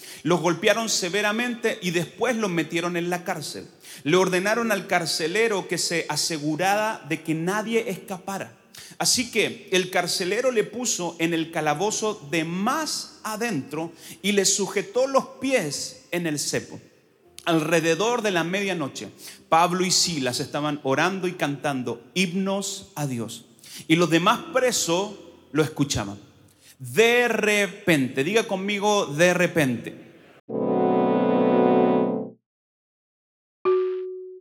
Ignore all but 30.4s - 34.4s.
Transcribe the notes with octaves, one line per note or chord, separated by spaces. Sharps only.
B2 D3 F#3 A3 B3 C4
F#4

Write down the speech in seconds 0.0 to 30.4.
los golpearon severamente y después los metieron en la cárcel. Le ordenaron al carcelero que se asegurara de que nadie escapara. Así que el carcelero le puso en el calabozo de más adentro y le sujetó los pies en el cepo. Alrededor de la medianoche, Pablo y Silas estaban orando y cantando himnos a Dios. Y los demás presos lo escuchaban. De repente, diga conmigo, de repente